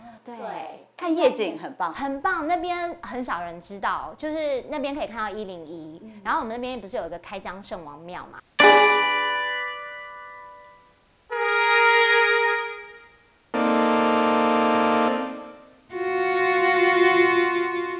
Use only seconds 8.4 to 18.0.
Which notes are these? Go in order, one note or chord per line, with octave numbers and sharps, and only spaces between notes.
D4 G#4 B4 D5
G#4 A#4
A#3 C4 D#4 A4 D5 F5
F4 F#4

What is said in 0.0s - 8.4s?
对，看夜景很棒，很棒。那边很少人知道，就是那边可以看到一零一。然后我们那边不是有一个开江圣王庙嘛？